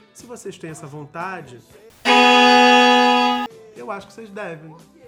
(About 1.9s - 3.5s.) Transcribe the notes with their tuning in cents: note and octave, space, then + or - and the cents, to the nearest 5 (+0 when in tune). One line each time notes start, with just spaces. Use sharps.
B3 +0 G#4 +0